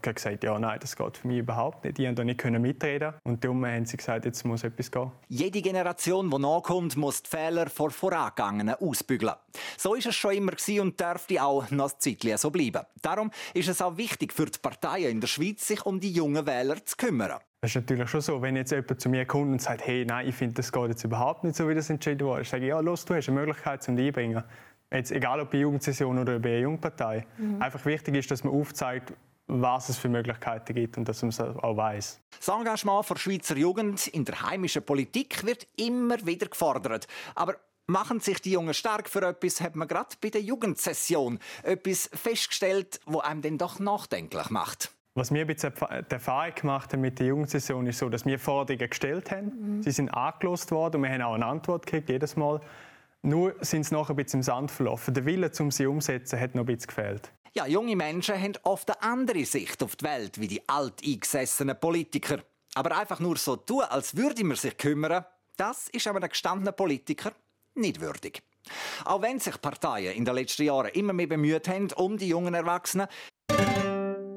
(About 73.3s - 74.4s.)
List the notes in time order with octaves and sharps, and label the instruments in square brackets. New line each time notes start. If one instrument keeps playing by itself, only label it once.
[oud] D4
G3
C4
G3